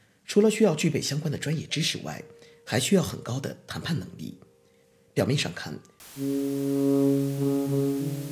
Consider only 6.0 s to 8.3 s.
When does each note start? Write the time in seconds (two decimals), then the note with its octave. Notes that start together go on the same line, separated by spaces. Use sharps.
6.18 C#3
7.38 C#3
7.69 C#3
8.00 D#3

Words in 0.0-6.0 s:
除了需要具备相关的专业知识外，还需要很高的谈判能力。表面上看，